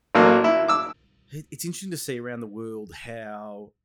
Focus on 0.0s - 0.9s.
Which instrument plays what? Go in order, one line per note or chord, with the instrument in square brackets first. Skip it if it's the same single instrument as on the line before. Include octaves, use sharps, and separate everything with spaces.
[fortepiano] A1 F#3 A#3
E4
D6 E6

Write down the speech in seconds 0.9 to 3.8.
it's interesting to see around the world how